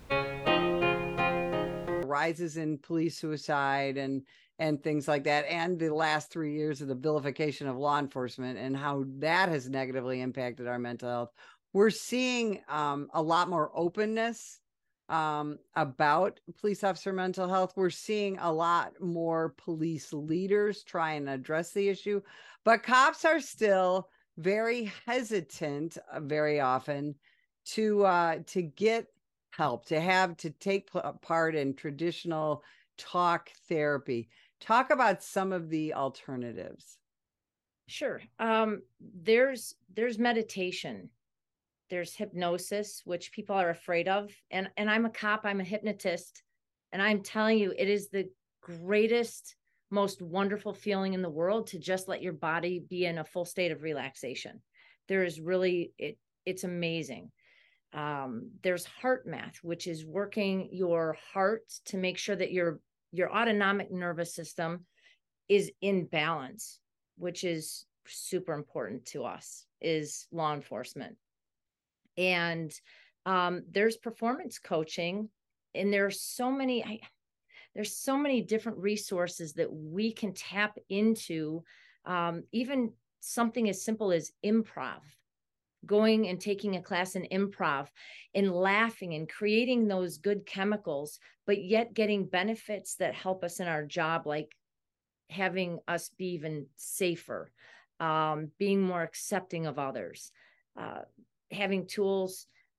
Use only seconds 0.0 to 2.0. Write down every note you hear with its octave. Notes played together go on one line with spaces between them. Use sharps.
C#3 C#4
F3 C4 D#4
C#3 F4
F3 C4 F4
C#3 D#4
F3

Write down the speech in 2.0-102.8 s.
rises in police suicide and and things like that, and the last three years of the vilification of law enforcement and how that has negatively impacted our mental health, we're seeing um, a lot more openness um, about police officer mental health. We're seeing a lot more police leaders try and address the issue, but cops are still very hesitant, uh, very often, to uh, to get help, to have to take part in traditional talk therapy. Talk about some of the alternatives. Sure. Um, there's there's meditation. There's hypnosis, which people are afraid of. And and I'm a cop, I'm a hypnotist, and I'm telling you, it is the greatest, most wonderful feeling in the world to just let your body be in a full state of relaxation. There is really it it's amazing um, there's HeartMath, which is working your heart to make sure that your your autonomic nervous system is in balance which is super important to us is law enforcement. And um, there's performance coaching and there's so many I, there's so many different resources that we can tap into um, even something as simple as improv going and taking a class in improv and laughing and creating those good chemicals, but yet getting benefits that help us in our job, like having us be even safer, um, being more accepting of others, uh, having tools